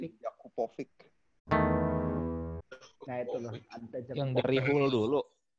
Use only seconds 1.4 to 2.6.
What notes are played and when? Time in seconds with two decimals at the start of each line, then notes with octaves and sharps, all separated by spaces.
1.51 E2 D#3 A3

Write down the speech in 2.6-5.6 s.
Nah itu loh, ada Jakupovic. Yang dari Hull dulu.